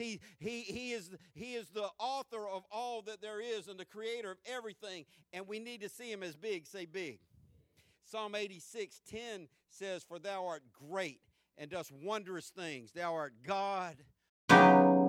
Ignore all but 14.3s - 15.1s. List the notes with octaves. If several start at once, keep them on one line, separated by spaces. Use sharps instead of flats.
C#3 F#3 B3 D#4 G4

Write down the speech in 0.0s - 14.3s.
He, he, he, is, he is the author of all that there is and the creator of everything. And we need to see him as big. Say big. Psalm 86 10 says, For thou art great and dost wondrous things. Thou art God